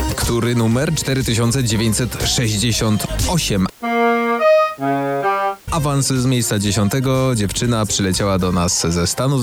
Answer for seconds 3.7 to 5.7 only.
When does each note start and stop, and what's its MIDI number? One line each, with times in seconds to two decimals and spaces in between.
3.83 4.34 58
4.39 4.68 75
4.80 5.22 49
5.23 5.49 55